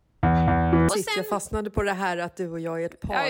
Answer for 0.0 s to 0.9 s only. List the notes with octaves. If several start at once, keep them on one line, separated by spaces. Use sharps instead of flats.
E2
E2
E3